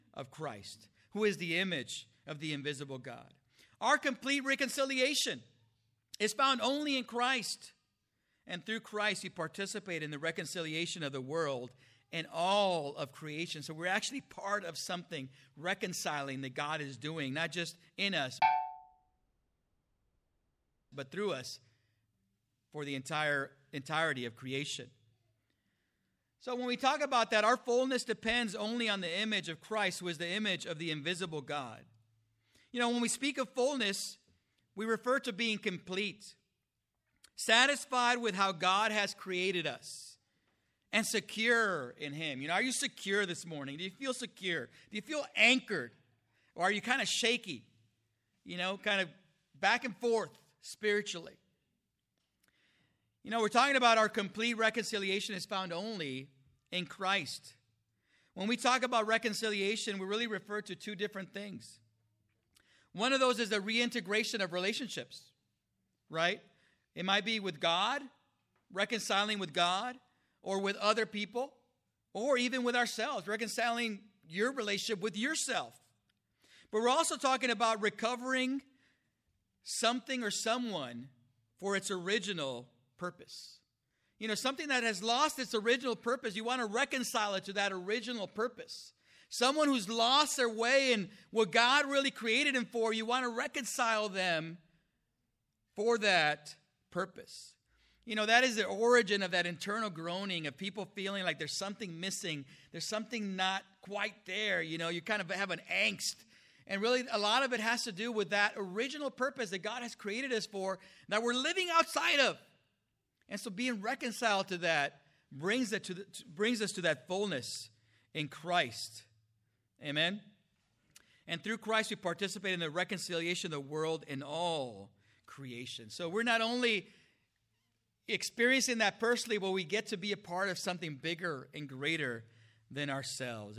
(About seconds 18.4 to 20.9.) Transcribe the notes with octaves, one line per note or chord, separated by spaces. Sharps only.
F#5 G5 A5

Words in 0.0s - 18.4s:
of Christ, who is the image of the invisible God. Our complete reconciliation is found only in Christ. And through Christ, we participate in the reconciliation of the world and all of creation. So we're actually part of something reconciling that God is doing, not just in us,